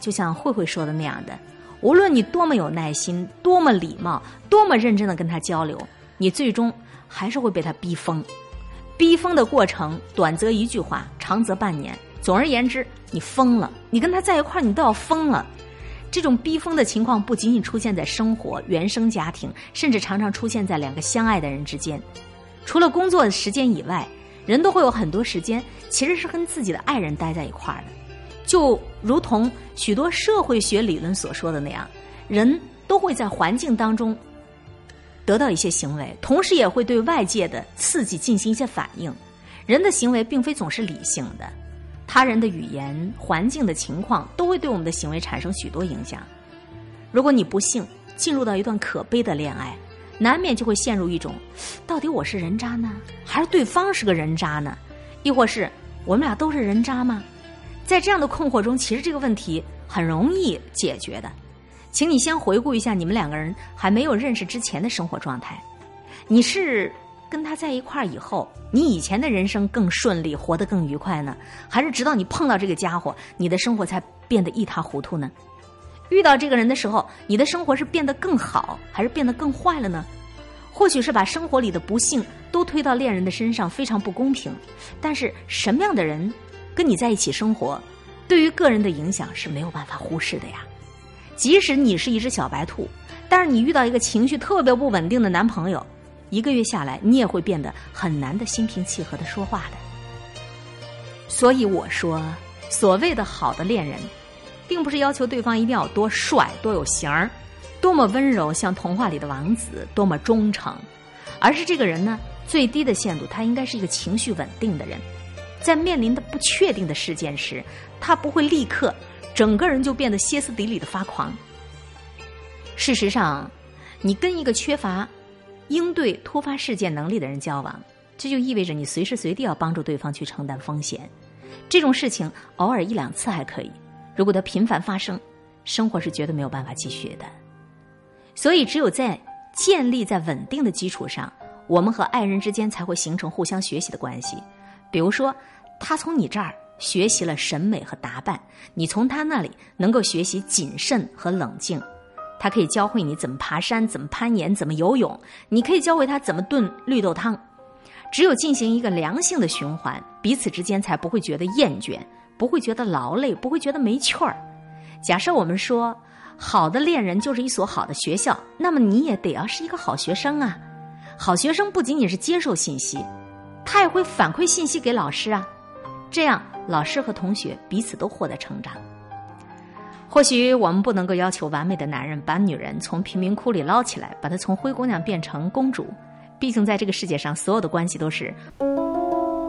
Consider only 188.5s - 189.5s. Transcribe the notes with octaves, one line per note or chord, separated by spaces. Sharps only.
C#4
E4
F4
E4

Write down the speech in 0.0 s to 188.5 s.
就像慧慧说的那样的，无论你多么有耐心、多么礼貌、多么认真的跟他交流，你最终还是会被他逼疯。逼疯的过程，短则一句话，长则半年。总而言之，你疯了。你跟他在一块儿，你都要疯了。这种逼疯的情况不仅仅出现在生活、原生家庭，甚至常常出现在两个相爱的人之间。除了工作的时间以外，人都会有很多时间其实是跟自己的爱人待在一块儿的。就如同许多社会学理论所说的那样，人都会在环境当中得到一些行为，同时也会对外界的刺激进行一些反应。人的行为并非总是理性的，他人的语言、环境的情况都会对我们的行为产生许多影响。如果你不幸进入到一段可悲的恋爱，难免就会陷入一种：到底我是人渣呢，还是对方是个人渣呢？亦或是我们俩都是人渣吗？在这样的困惑中，其实这个问题很容易解决的。请你先回顾一下你们两个人还没有认识之前的生活状态。你是跟他在一块儿以后，你以前的人生更顺利，活得更愉快呢？还是直到你碰到这个家伙，你的生活才变得一塌糊涂呢？遇到这个人的时候，你的生活是变得更好，还是变得更坏了呢？或许是把生活里的不幸都推到恋人的身上，非常不公平。但是什么样的人？跟你在一起生活，对于个人的影响是没有办法忽视的呀。即使你是一只小白兔，但是你遇到一个情绪特别不稳定的男朋友，一个月下来，你也会变得很难的心平气和的说话的。所以我说，所谓的好的恋人，并不是要求对方一定要多帅、多有型儿、多么温柔，像童话里的王子，多么忠诚，而是这个人呢，最低的限度，他应该是一个情绪稳定的人。在面临的不确定的事件时，他不会立刻整个人就变得歇斯底里的发狂。事实上，你跟一个缺乏应对突发事件能力的人交往，这就意味着你随时随地要帮助对方去承担风险。这种事情偶尔一两次还可以，如果它频繁发生，生活是绝对没有办法继续的。所以，只有在建立在稳定的基础上，我们和爱人之间才会形成互相学习的关系。比如说，他从你这儿学习了审美和打扮，你从他那里能够学习谨慎和冷静。他可以教会你怎么爬山、怎么攀岩、怎么游泳。你可以教会他怎么炖绿豆汤。只有进行一个良性的循环，彼此之间才不会觉得厌倦，不会觉得劳累，不会觉得没趣儿。假设我们说，好的恋人就是一所好的学校，那么你也得要是一个好学生啊。好学生不仅仅是接受信息，他也会反馈信息给老师啊。这样，老师和同学彼此都获得成长。或许我们不能够要求完美的男人把女人从贫民窟里捞起来，把她从灰姑娘变成公主。毕竟，在这个世界上，所有的关系都是